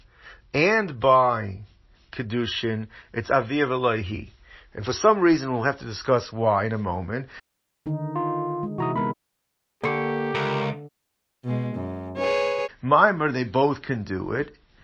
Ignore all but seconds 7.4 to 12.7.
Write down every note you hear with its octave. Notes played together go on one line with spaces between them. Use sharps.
D3 D#3 D#4
F4
G#3
C3 E3 E4 F#4 A#5 D#6
G#3 B3 A#4 B5
D3 A#3 G4 C#6 D6
C#2 A#4
B2 G#3
F#2
G#4 B4 C#5